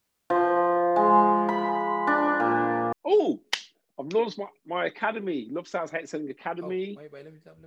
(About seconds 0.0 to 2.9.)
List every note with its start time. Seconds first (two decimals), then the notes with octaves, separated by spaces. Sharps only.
0.30 F3
0.96 G#3
1.49 B5
2.07 D4
2.40 A#2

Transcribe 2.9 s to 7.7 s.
Oh, I've launched my, my academy, Love Sales Hate Selling Academy. Oh, wait, wait, let me